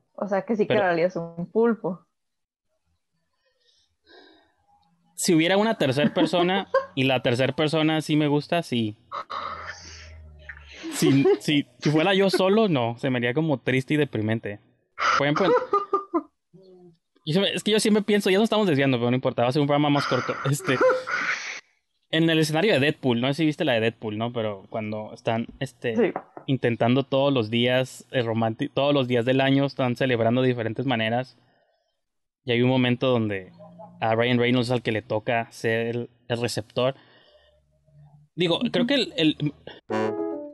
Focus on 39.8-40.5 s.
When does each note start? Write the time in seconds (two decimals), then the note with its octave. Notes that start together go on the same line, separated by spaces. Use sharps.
39.90 A2 F#4 A4
40.04 E4 G#4
40.17 E4 G#4
40.32 D4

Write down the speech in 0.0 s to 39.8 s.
O sea, que sí que Pero- realidad es un pulpo. Si hubiera una tercera persona y la tercera persona sí me gusta, sí. Si, si, si fuera yo solo, no, se me haría como triste y deprimente. Por ejemplo, es que yo siempre pienso, ya nos estamos desviando, pero no importa, va a ser un programa más corto. Este, en el escenario de Deadpool, no sé si viste la de Deadpool, ¿no? Pero cuando están este, Sí. intentando todos los días, eh, romanti- todos los días del año, están celebrando de diferentes maneras. Y hay un momento donde a Ryan Reynolds al que le toca ser el, receptor. Digo, creo que el, el-